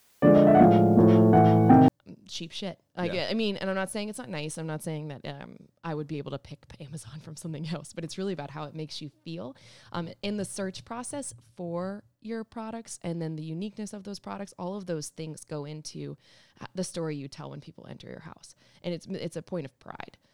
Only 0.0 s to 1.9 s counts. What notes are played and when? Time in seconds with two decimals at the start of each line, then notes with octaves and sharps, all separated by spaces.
0.22 D3 F3 G#3 D5
0.35 D#5
0.47 E5
0.55 F#5
0.59 A2 F3 G#3 F5
0.96 A2 F3 A3
1.33 A2 E3 A3 F#5
1.69 C3 D#3 G5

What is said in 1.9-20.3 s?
cheap shit. I Yeah. get, I mean, and I'm not saying it's not nice. I'm not saying that um, I would be able to pick Amazon from something else, but it's really about how it makes you feel um, in the search process for your products and then the uniqueness of those products. All of those things go into the story you tell when people enter your house, and it's it's a point of pride.